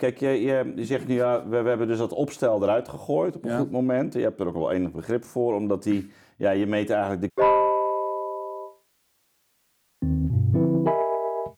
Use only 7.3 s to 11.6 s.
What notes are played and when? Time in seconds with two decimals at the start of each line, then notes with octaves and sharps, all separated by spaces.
7.38 G4 C5 D#5 A5 B5
10.02 D#2 D#3 C4
10.30 G2 B2
10.53 D3 F3 C4 E4 B4
10.86 G4 A#4 D#5 E5 G#5 B5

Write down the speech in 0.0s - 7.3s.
Kijk, je, je, je zegt nu, ja, we, we hebben dus dat opstel eruit gegooid op een Ja. goed moment. Je hebt er ook wel enig begrip voor, omdat die, ja, je meet eigenlijk de